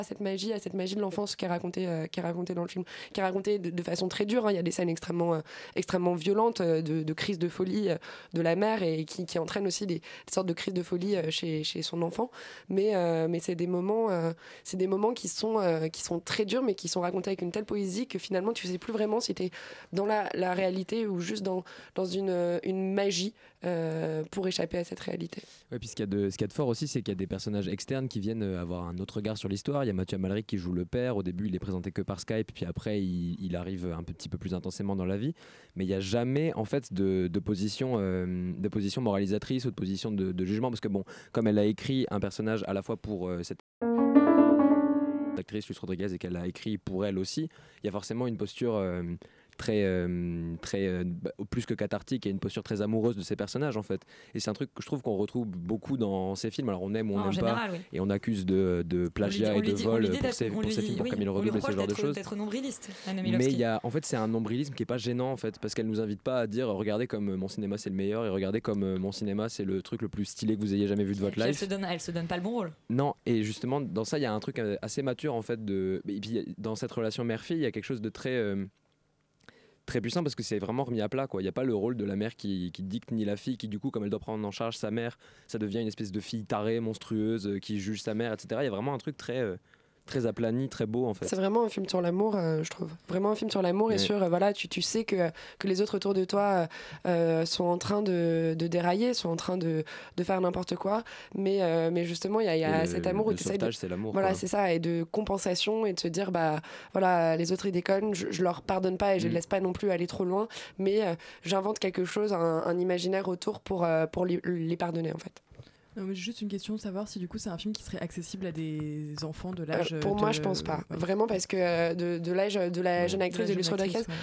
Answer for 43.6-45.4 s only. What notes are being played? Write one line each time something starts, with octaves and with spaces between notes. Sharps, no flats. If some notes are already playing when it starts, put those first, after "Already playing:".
A#3
C#4
D4
E4
D4
D4
C#4
D4